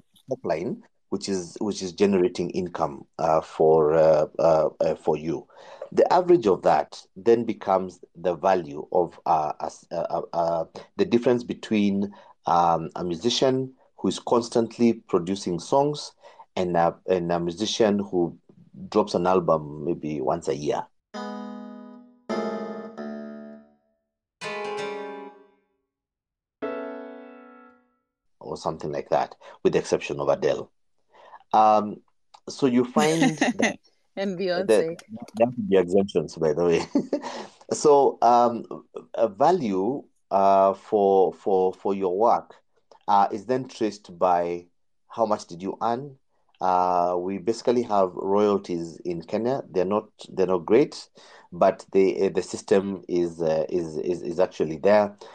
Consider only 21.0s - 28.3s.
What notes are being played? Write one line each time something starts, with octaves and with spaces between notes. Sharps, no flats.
G#3 B3
F#2 C#3 F3 G#3 A3 F4
D2
G#3 A3 F4 F#4 B4
C4
G3 C#4 G4
B3 C#4 A4 E5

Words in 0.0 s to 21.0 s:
top line which is which is generating income uh, for uh, uh, uh for you. The average of that then becomes the value of uh, uh, the difference between um, a musician who is constantly producing songs and a, and a musician who drops an album maybe once a year